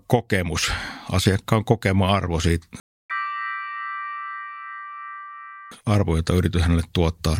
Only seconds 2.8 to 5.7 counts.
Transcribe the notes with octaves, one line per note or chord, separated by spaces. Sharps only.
D6 E6 G6 A#6 B6 D7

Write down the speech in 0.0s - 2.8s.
kokemus, asiakkaan kokema arvo, siitä,